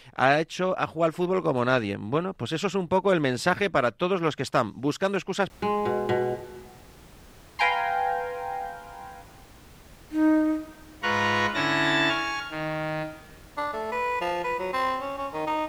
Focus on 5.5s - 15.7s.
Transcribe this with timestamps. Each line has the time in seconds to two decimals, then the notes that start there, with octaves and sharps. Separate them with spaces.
5.62 G#3
5.85 B2
6.09 B2
7.59 B4 F5 G5 G#5 A#5 C6
10.12 D#4
11.03 G#2 F4 B4 A#5 C#6 F#6
11.55 D3 C#4 E4 A5 A6 A#6
12.09 G#5 C#6 F6
12.51 D#3
13.57 D4
13.73 A3
13.92 B4
14.21 F3
14.44 B4
14.59 F#3
14.73 C4
15.01 C#4
15.18 C#4
15.33 D#3
15.47 D#4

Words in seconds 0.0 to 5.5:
ha hecho, ha jugado al fútbol como nadie. Bueno, pues eso es un poco el mensaje para todos los que están buscando excusas